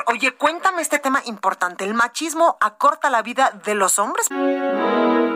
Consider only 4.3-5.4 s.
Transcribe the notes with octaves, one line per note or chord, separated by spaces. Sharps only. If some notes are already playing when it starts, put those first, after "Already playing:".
Already playing: C#4 F#4 C#5
G#3 B3 E4 A#4